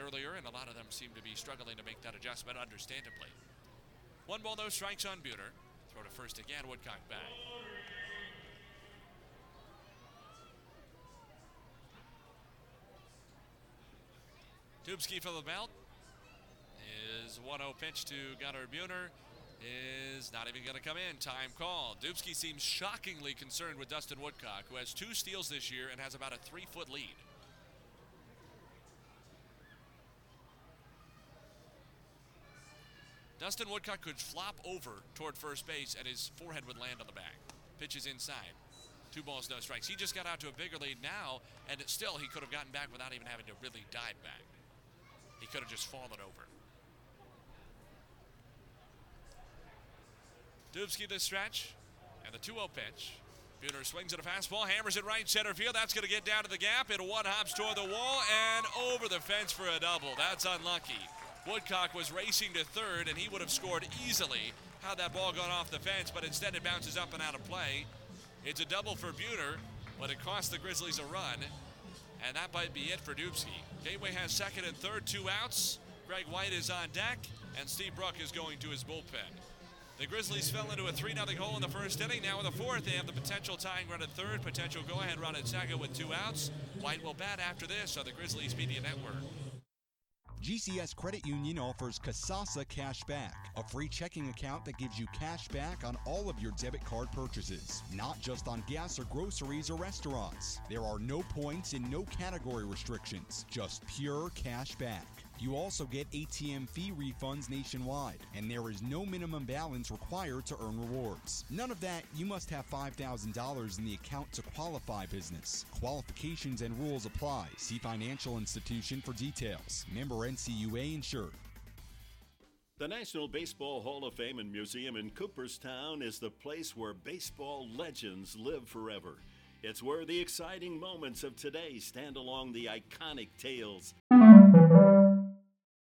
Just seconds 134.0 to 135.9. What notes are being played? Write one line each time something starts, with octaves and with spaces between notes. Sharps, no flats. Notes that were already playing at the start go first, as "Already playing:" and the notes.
B3
A3
G3
E3
E3
G3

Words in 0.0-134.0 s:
earlier, and a lot of them seem to be struggling to make that adjustment, understandably. One ball, no strikes on Buhner. Throw to first again, Woodcock back. Dubsky for the belt is 1-0 pitch to Gunnar Buhner is not even going to come in. Time call. Dubsky seems shockingly concerned with Dustin Woodcock, who has two steals this year and has about a three-foot lead. Dustin Woodcock could flop over toward first base and his forehead would land on the back. Pitches inside. Two balls, no strikes. He just got out to a bigger lead now, and still he could have gotten back without even having to really dive back. He could have just fallen over. Dubsky this stretch, and the 2 0 pitch Buhner swings at a fastball, hammers it right center field. That's going to get down to the gap. It one hops toward the wall and over the fence for a double. That's unlucky. Woodcock was racing to third, and he would have scored easily had that ball gone off the fence, but instead it bounces up and out of play. It's a double for Buhner, but it cost the Grizzlies a run, and that might be it for Dubsky. Gateway has second and third, two outs. Greg White is on deck, and Steve Brook is going to his bullpen. The Grizzlies fell into a 3 0 hole in the first inning. Now in the fourth, they have the potential tying run at third, potential go ahead run at second with two outs. White will bat after this on the Grizzlies Media Network. GCS Credit Union offers Kasasa Cash Back, a free checking account that gives you cash back on all of your debit card purchases, not just on gas or groceries or restaurants. There are no points and no category restrictions, just pure cash back. You also get ATM fee refunds nationwide, and there is no minimum balance required to earn rewards. None of that, you must have $5,000 in the account to qualify business. Qualifications and rules apply. See financial institution for details. Member NCUA insured. The National Baseball Hall of Fame and Museum in Cooperstown is the place where baseball legends live forever. It's where the exciting moments of today stand along the iconic tales